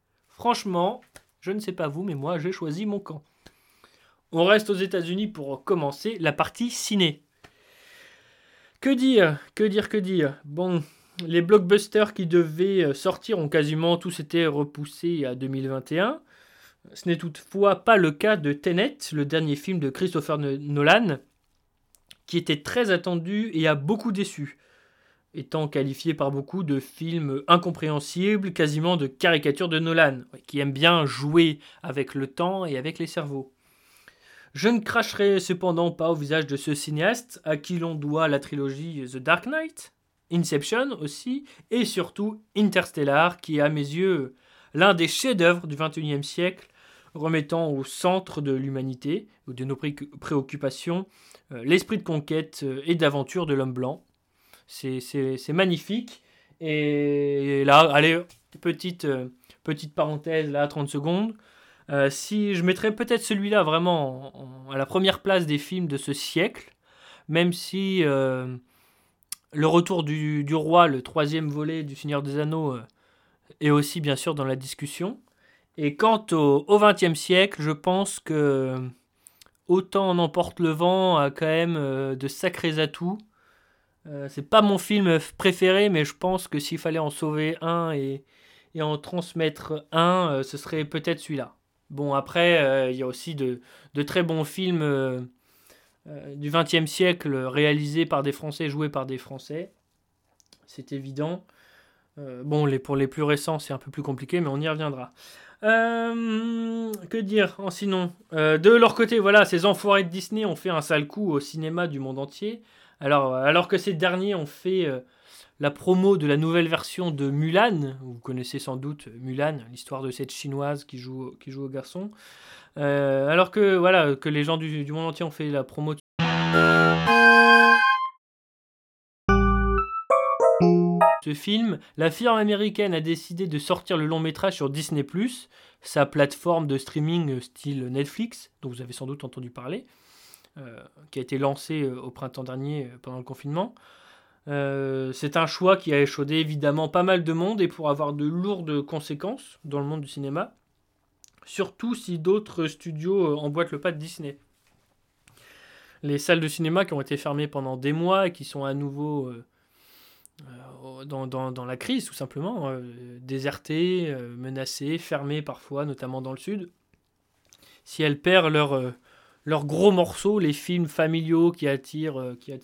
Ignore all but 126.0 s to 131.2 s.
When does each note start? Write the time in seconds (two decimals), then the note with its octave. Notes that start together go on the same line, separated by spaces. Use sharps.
126.19 E3 B3
126.53 E2 F6
127.07 A#3 G#5 C6 G6
129.29 A1 G3 G4 D6 F#6
129.78 E6
130.10 C5 C#5 E5 C#6 D6
130.40 A#4 C5 D#5 E5
130.60 F3 F4 G#4
131.01 D#5 E5 G#5 A#5 D#6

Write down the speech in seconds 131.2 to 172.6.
ce film, la firme américaine a décidé de sortir le long métrage sur Disney +, sa plateforme de streaming style Netflix, dont vous avez sans doute entendu parler, euh, qui a été lancée euh, au printemps dernier pendant le confinement. C'est un choix qui a échaudé évidemment pas mal de monde et pour avoir de lourdes conséquences dans le monde du cinéma, surtout si d'autres studios emboîtent le pas de Disney les salles de cinéma qui ont été fermées pendant des mois et qui sont à nouveau euh, euh, dans, la crise, tout simplement, euh, désertées, menacées, fermées parfois, notamment dans le sud. Si elles perdent leur, leurs gros morceaux, les films familiaux qui attirent